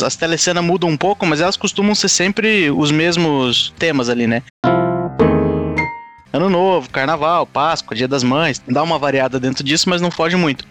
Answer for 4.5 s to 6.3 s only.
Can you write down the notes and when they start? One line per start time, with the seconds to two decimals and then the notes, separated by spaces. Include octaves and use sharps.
4.64 C2 F3 E4 F4
5.19 E2 D#3 A3 C4 G#4
5.77 A#5 C7